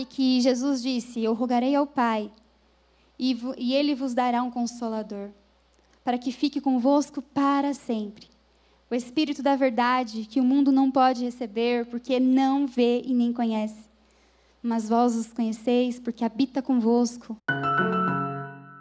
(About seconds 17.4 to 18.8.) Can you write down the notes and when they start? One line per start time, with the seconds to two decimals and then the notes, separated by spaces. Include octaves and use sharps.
17.48 C#3 F#6
17.63 E6
17.78 F#3 A3 F#6
17.92 E6
18.07 C#3 E6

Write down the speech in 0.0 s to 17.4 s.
que Jesus disse: Eu rogarei ao Pai, e, ele vos dará um consolador, para que fique convosco para sempre o Espírito da verdade que o mundo não pode receber porque não vê e nem conhece. Mas vós os conheceis porque habita convosco